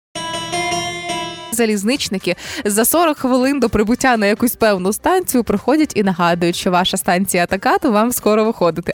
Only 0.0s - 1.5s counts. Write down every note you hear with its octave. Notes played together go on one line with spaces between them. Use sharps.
E4
E4
F4
F4
E4